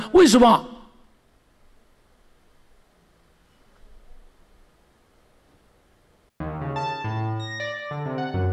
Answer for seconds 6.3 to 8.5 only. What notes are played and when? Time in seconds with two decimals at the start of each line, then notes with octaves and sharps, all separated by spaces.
6.40 D#2
6.61 C#3
6.76 A5
7.04 A2
7.40 A#6
7.60 D5
7.91 D3
8.05 C3
8.18 F#5
8.34 F#2